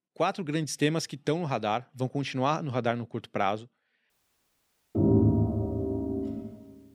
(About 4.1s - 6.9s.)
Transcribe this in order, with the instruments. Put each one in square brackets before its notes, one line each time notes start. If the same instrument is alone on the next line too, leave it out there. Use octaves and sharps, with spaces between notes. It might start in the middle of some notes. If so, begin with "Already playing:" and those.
[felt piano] A1 D#2 G#2 D#3 E3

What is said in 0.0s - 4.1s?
quatro grandes temas que estão no radar, vão continuar no radar no curto prazo.